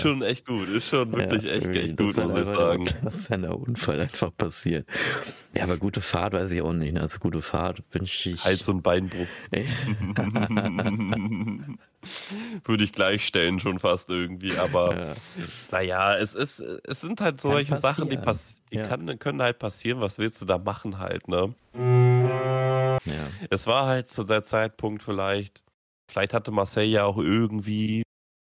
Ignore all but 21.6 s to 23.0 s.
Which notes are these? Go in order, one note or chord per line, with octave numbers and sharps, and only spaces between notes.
B2
C3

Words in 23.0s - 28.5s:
Ja. Es war halt zu der Zeitpunkt vielleicht, vielleicht hatte Marseille ja auch irgendwie,